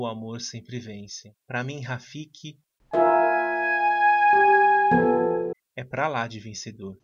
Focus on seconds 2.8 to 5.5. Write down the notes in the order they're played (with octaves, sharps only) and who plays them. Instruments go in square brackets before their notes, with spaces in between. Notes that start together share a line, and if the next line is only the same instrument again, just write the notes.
[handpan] F4 A#4 E5 [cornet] G#5
[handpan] G4
F3 B3 A4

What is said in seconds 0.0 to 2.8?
amor sempre vencem. Para mim, Rafik